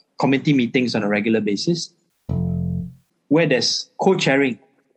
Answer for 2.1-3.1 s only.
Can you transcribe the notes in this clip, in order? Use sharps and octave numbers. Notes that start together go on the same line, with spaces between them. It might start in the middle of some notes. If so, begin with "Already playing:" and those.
F1